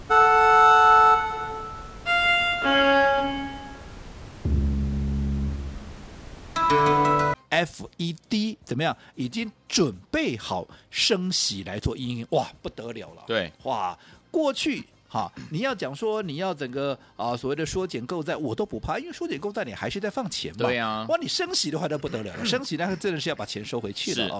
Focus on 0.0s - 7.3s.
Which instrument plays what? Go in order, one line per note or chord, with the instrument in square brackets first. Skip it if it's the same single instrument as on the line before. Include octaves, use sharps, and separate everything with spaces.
[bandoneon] A4 F#5
[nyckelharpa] F5
C#4
[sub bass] C#2
[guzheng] E4
D3
B3
E5
B4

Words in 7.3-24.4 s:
FED 怎么样？已经准备好升息来做阴影，哇，不得了了！对，哇，过去哈，你要讲说你要整个啊所谓的缩减购债，我都不怕，因为缩减购债你还是在放钱嘛。对呀、啊，哇，你升息的话那不得了，了、 升息那真的是要把钱收回去了哦。